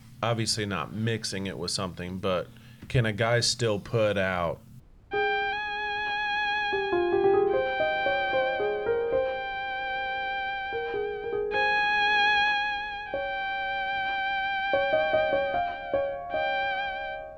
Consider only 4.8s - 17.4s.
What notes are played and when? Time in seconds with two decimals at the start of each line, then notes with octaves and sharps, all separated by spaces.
5.13 G#4 G5
5.53 G#5
6.73 G4
6.92 F4
7.12 G4
7.24 G4
7.34 G#4
7.53 C5 G5
7.80 D#5
8.06 C#5
8.33 C5
8.60 G#4
8.86 A#4
9.12 C5 G5
10.73 A#4
10.94 G#4
11.24 A#4
11.33 G#4
11.53 C5 G#5
13.13 C#5 G5
14.73 C#5
14.93 D#5
15.13 D#5
15.33 C#5
15.54 F5
15.94 C#5
16.33 D#5 G5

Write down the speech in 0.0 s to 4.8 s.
obviously not mixing it with something, but can a guy still put out,